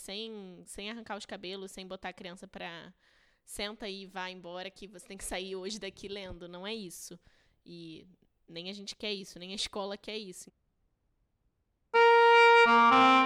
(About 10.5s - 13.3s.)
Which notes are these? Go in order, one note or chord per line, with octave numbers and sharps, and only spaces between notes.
A#4
A#3
C4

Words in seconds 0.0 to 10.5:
Sem, sem arrancar os cabelos, sem botar a criança para senta e vai embora que você tem que sair hoje daqui lendo, não é isso. E nem a gente quer isso, nem a escola quer isso.